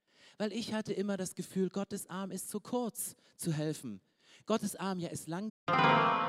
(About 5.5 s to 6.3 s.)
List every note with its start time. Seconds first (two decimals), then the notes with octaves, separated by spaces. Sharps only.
5.68 F3
5.73 C4
5.78 B4
5.84 A#3
5.89 A3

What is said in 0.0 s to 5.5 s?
Weil ich hatte immer das Gefühl, Gottes Arm ist zu kurz zu helfen. Gottes Arm ja ist lang